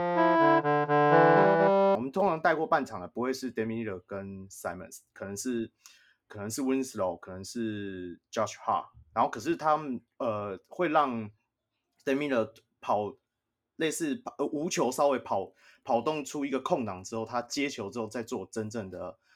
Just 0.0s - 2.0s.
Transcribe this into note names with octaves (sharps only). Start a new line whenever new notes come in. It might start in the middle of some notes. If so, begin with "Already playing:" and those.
Already playing: F3
E4
D3
D3
D3
E3
G3
G3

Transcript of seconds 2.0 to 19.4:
我们通常带过半场的不会是 Damian Lillard 跟 Simons，可能是 可能是 Winslow，可能是 Josh Hart。然后可是他们呃会让 Damian Lillard 跑 类似呃无球稍微跑跑动出一个空档之后，他接球之后再做真正的。